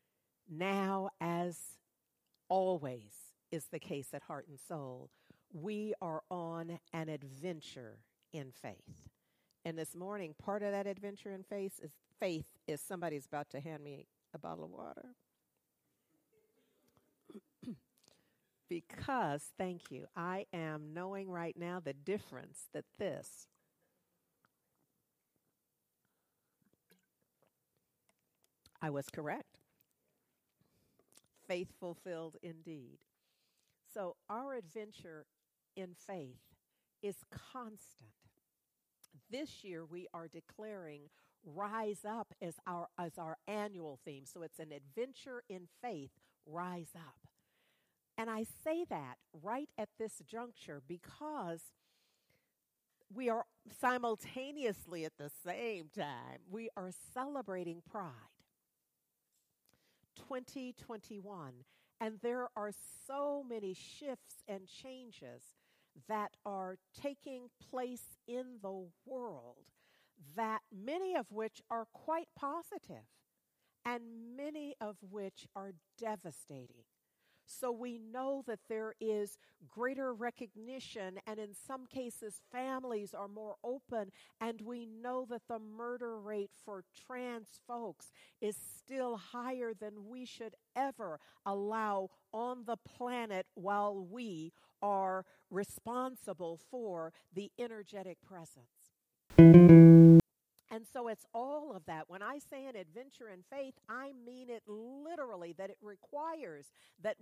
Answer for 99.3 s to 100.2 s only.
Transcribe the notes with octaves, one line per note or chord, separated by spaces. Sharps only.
E3
F3
E3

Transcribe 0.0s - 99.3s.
now as always is the case at Heart and Soul, we are on an adventure in faith. And this morning, part of that adventure in faith is faith is somebody's about to hand me a bottle of water. because, thank you, I am knowing right now the difference that this I was correct. Faith fulfilled indeed. So, our adventure in faith is constant. This year, we are declaring Rise Up as our, as our annual theme. So, it's an adventure in faith, rise up. And I say that right at this juncture because we are simultaneously at the same time, we are celebrating Pride 2021. And there are so many shifts and changes that are taking place in the world that many of which are quite positive and many of which are devastating. So we know that there is greater recognition, and in some cases, families are more open. And we know that the murder rate for trans folks is still higher than we should ever allow on the planet while we are responsible for the energetic presence.